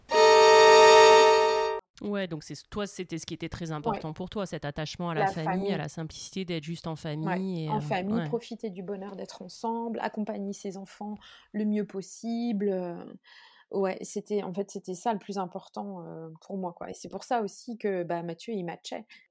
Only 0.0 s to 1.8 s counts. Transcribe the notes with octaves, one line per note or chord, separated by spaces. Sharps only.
G4 A4 D#5 A#5